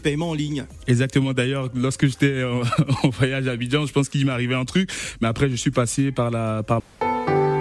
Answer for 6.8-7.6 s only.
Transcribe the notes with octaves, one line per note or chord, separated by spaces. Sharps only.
B3 A4
D3 G4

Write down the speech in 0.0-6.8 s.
paiements en ligne. Exactement. D'ailleurs, lorsque j'étais en, voyage à Abidjan, je pense qu'il m'est arrivé un truc. Mais après, je suis passé par la par